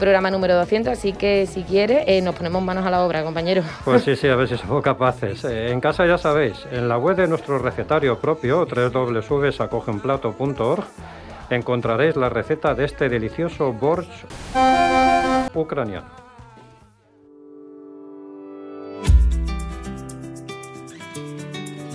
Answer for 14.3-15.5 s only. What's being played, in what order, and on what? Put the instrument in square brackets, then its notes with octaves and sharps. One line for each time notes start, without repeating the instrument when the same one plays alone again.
[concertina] C4 G5
F4
C4
F4
C4